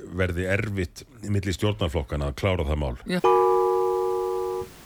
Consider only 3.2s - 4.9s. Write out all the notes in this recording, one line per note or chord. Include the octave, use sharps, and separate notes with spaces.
F#4 A#4 G#5 B5 D6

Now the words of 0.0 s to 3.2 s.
verði erfitt milli stjórnarflokkana að klára það mál Já,